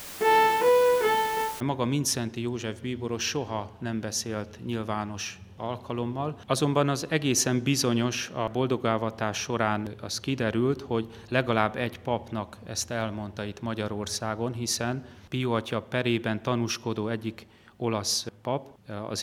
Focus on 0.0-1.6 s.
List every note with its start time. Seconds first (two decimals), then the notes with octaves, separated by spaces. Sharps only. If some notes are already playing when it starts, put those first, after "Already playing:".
0.22 A4
0.63 B4
1.03 A4